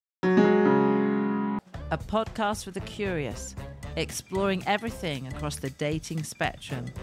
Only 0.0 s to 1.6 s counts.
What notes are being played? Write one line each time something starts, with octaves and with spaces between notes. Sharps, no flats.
F#3
G#3
F#3
C#3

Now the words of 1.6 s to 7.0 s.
a podcast for the curious exploring everything across the dating spectrum